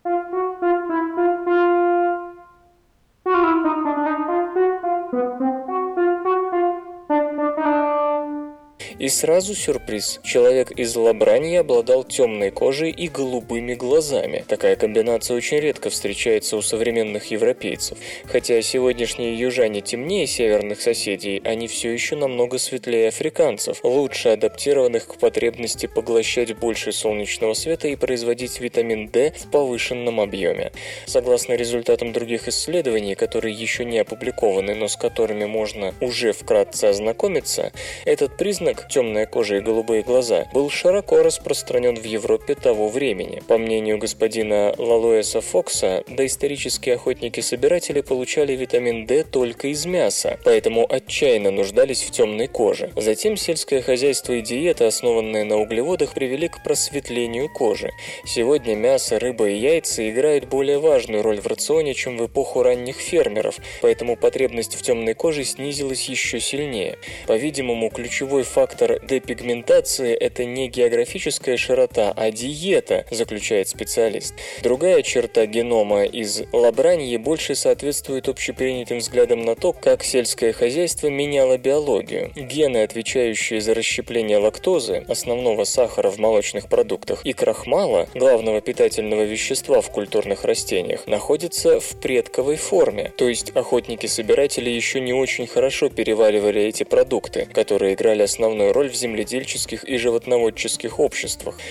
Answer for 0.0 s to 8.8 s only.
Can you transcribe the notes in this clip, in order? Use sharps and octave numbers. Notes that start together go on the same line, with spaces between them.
F4
F#4
F4
E4
F4
F4
F#4
F4
E4
D#4
D4
D4
D#4
F4
F#4
F4
B3
C4
F#4
F4
F#4
F4
D4
D4
D#4
D4